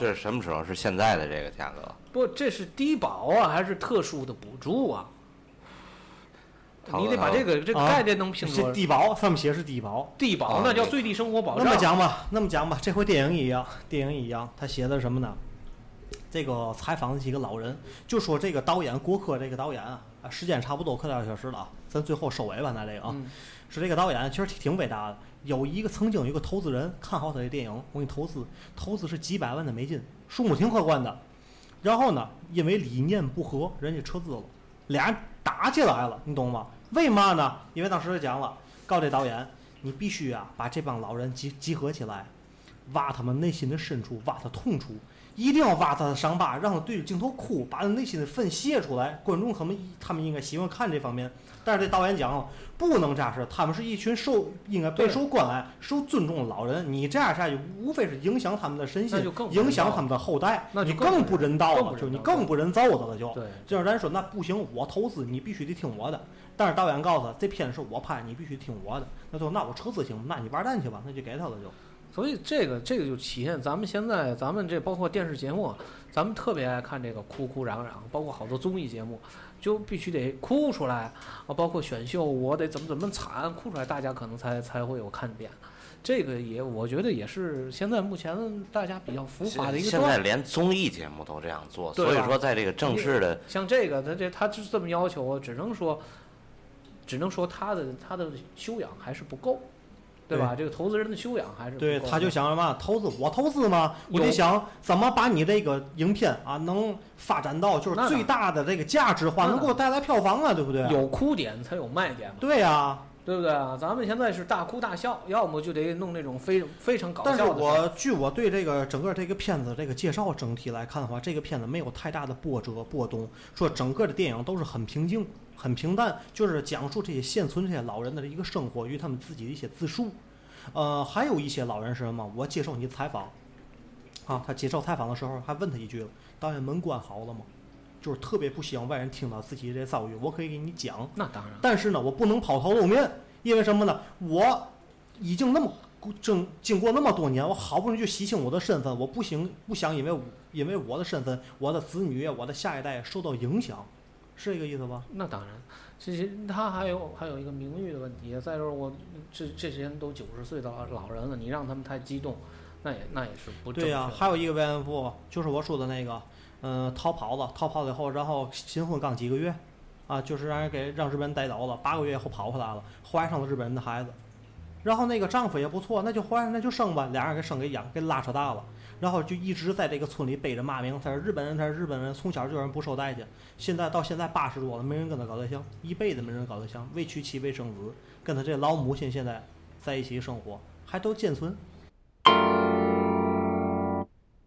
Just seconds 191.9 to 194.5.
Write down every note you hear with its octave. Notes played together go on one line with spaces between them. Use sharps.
F#2 G3 A3 F4 A#4 C6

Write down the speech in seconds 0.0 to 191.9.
这是什么时候？是现在的这个价格？不，这是低保啊，还是特殊的补助啊？你得把这个这个啊概念弄清楚是。低保，上面写是低保。低保啊那叫最低生活保障。那么讲吧，那么讲吧，这回电影一样，电影一样，他写的什么呢？这个采访的几个老人，就说这个导演郭柯这个导演啊，啊，时间差不多快两个小时了啊，咱最后收尾吧，咱这个啊，嗯是这个导演其实挺挺伟大的。有一个曾经有一个投资人看好他的电影，我给你投资，投资是几百万的美金，数目挺可观的。然后呢，因为理念不合，人家撤资了，俩人打起来了，你懂吗？为嘛呢？因为当时就讲了，告这导演，你必须啊把这帮老人集集合起来，挖他们内心的深处，挖他痛处，一定要挖他的伤疤，让他对着镜头哭，把他内心的愤泄出来。观众他们他们应该喜欢看这方面，但是这导演讲了，不能这样式，他们是一群受应该备受关爱、受尊重的老人，你这样下去，无非是影响他们的身心影响他们的后代，那就你更更不不人道了，就你更不人造的了，就。对这样咱说那不行，我投资你必须得听我的。但是导演告诉他，这片是我拍，你必须听我的。那就那我撤资行吗？那你玩蛋去吧，那就给他了就。所以这个这个就体现咱们现在咱们这包括电视节目，咱们特别爱看这个哭哭嚷嚷，包括好多综艺节目，就必须得哭出来啊，包括选秀，我得怎么怎么惨，哭出来，大家可能才才会有看点。这个也我觉得也是现在目前大家比较浮华的一个现在。连综艺节目都这样做，所以说在这个正式的像这个，他这他就是这么要求，我只能说，只能说他的他的修养还是不够，对吧？这个投资人的修养还是对，他就想什么投资，我投资嘛？我有得想怎么把你这个影片啊，能发展到就是最大的这个价值化，能给我带来票房啊，对不对？有哭点才有卖点嘛。对呀、对不对啊？咱们现在是大哭大笑，要么就得弄那种非非常搞笑的事儿。我据我对这个整个这个片子这个介绍整体来看的话，这个片子没有太大的波折波动，说整个的电影都是很平静、很平淡，就是讲述这些现存这些老人的一个生活与他们自己的一些自述。呃，还有一些老人是什么？我接受你采访，啊，他接受采访的时候还问他一句：“导演门关好了吗？”就是特别不希望外人听到自己这遭遇，我可以给你讲，那当然，但是呢，我不能抛头露面，因为什么呢？我已经那么正经过那么多年，我好不容易就洗清我的身份，我不行不想因为我因为我的身份，我的子女、我的下一代受到影响，是这个意思吧？那当然，其实他还有还有一个名誉的问题。再说我这这些人都九十岁的老老人了，你让他们太激动，那也那也是不对呀、还有一个慰安妇，就是我说的那个，嗯、逃跑了，逃跑了以后，然后新婚刚几个月，啊，就是让人给让日本人带走了，八个月以后跑回来了，怀上了日本人的孩子，然后那个丈夫也不错，那就怀那就生吧，俩人给生给养给拉扯大了，然后就一直在这个村里背着骂名，他是日本人，他是日本人，从小就让人不受待见，现在到现在八十多了，没人跟他搞对象，一辈子没人搞对象，未娶妻未生子，跟他这老母亲现在在一起生活，还都健存。